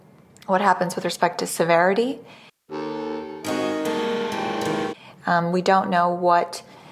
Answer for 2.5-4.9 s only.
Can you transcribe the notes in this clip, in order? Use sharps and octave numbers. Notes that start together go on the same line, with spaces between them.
D#2 A4
D#3 G#3 C4 F#4 D#5
G3 G#3 A#3 A4
D#2 A#2 E3 G5
D#3 E3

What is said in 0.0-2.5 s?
what happens with respect to severity.